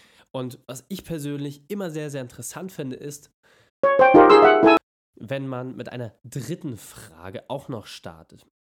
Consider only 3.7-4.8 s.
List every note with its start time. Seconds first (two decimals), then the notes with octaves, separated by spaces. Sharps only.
3.84 C#5
3.99 C5 G5
4.14 D#4 F4 G4 A#4
4.30 G#4 C6 E6
4.42 E5 F#5
4.63 E4 A4 G#5 E6